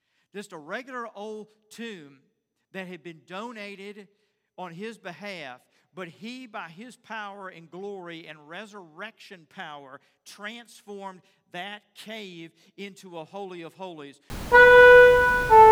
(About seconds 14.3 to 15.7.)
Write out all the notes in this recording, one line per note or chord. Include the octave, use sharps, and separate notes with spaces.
B4
A4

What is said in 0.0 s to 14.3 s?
Just a regular old tomb that had been donated on his behalf, but he, by his power and glory and resurrection power, transformed that cave into a Holy of Holies.